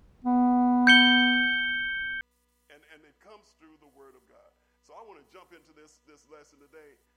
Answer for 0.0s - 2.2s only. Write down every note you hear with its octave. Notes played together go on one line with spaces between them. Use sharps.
B3
G6 C#7 G7